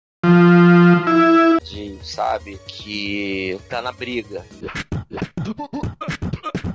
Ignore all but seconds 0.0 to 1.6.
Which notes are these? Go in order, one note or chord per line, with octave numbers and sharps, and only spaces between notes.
F3
E4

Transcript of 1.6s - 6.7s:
de, sabe, que tá na briga.